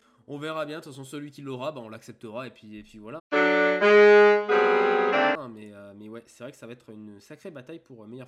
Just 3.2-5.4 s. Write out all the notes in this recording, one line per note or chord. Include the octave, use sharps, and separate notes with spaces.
F#3 D4 A4
G#3
F#3 G3 B3 C4 G#4
D3 D#3 A3 A#3 C4 D4